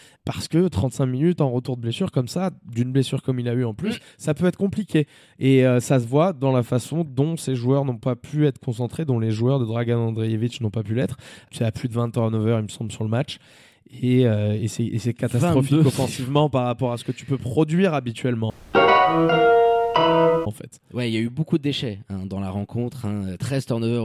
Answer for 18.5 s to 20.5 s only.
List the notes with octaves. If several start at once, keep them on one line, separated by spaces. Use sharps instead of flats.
G4 A#4 C#5 F5
C#5 D#5 F#5 B5
E3
A#4 F5
E3 D#4 B4 E5 B5